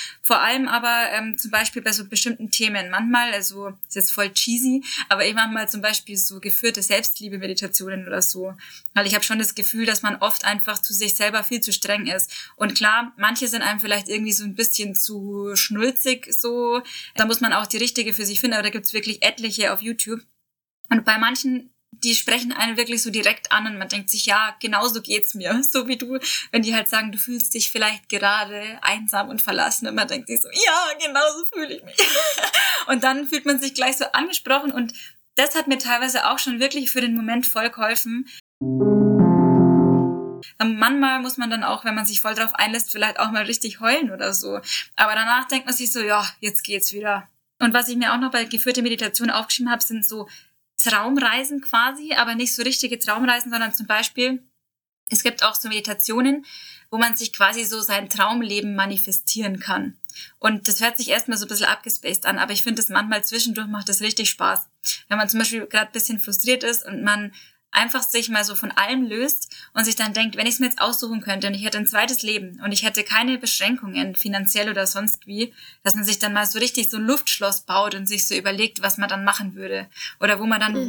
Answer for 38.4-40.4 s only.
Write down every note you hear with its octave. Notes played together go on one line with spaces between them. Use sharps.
C3
G#3
C3
F3
C3
F3
C3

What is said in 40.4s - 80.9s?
Manchmal muss man dann auch, wenn man sich voll drauf einlässt, vielleicht auch mal richtig heulen oder so. Aber danach denkt man sich so, ja, jetzt geht's wieder. Und was ich mir auch noch bei geführte Meditation aufgeschrieben habe, sind so Traumreisen quasi, aber nicht so richtige Traumreisen, sondern zum Beispiel, es gibt auch so Meditationen, wo man sich quasi so sein Traumleben manifestieren kann. Und das hört sich erstmal so ein bisschen abgespaced an, aber ich finde das manchmal zwischendurch macht das richtig Spaß. Wenn man zum Beispiel gerade ein bisschen frustriert ist und man einfach sich mal so von allem löst und sich dann denkt, wenn ich es mir jetzt aussuchen könnte und ich hätte ein zweites Leben und ich hätte keine Beschränkungen, finanziell oder sonst wie, dass man sich dann mal so richtig so ein Luftschloss baut und sich so überlegt, was man dann machen würde oder wo man dann mhm.